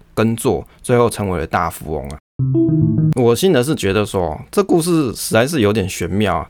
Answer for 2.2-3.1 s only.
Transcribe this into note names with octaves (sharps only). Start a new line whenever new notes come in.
C3
E4
D#3
A2
D#3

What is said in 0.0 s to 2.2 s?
耕作，最后成为了大富翁啊！